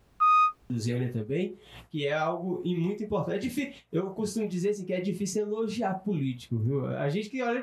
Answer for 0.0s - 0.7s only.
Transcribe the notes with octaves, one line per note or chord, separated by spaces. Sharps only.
D#6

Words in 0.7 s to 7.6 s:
Luziana também, que é algo muito importante. Eu costumo dizer assim que é difícil elogiar político, viu? A gente que olha